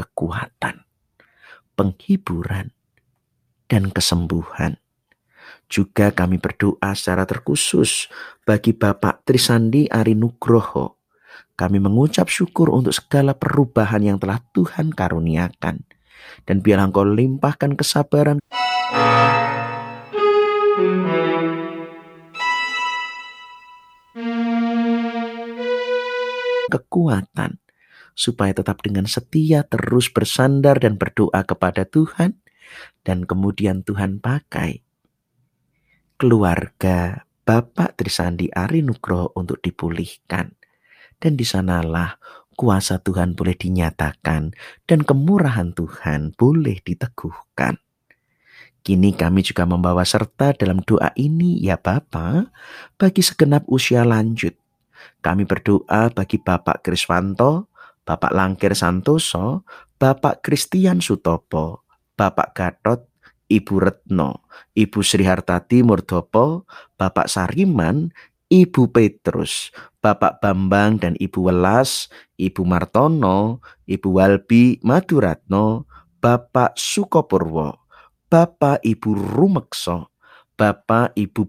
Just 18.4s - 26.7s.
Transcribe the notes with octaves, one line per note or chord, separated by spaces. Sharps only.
F#5 B5 E6
A#2 C#3 A4 B4 E6
G#4
F#3
E3
B5 E6
A#3
B4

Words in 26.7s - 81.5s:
kekuatan. Supaya tetap dengan setia terus bersandar dan berdoa kepada Tuhan. Dan kemudian Tuhan pakai keluarga Bapak Trisandi Ari Nugroho untuk dipulihkan. Dan di sanalah kuasa Tuhan boleh dinyatakan dan kemurahan Tuhan boleh diteguhkan. Kini kami juga membawa serta dalam doa ini ya Bapa bagi segenap usia lanjut. Kami berdoa bagi Bapak Kriswanto, Bapak Langkir Santoso, Bapak Kristian Sutopo, Bapak Gatot, Ibu Retno, Ibu Sri Hartati Murdopo, Bapak Sariman, Ibu Petrus, Bapak Bambang dan Ibu Welas, Ibu Martono, Ibu Walbi Maduratno, Bapak Sukopurwo, Bapak Ibu Rumekso, Bapak Ibu